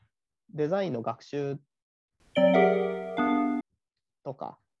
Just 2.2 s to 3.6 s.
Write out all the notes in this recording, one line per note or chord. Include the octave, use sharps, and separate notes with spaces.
F#3 C4 D5 D7 G7
G4 G#4 A#4 E5 F#5
B3 D4 F5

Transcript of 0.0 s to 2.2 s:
デザインの学習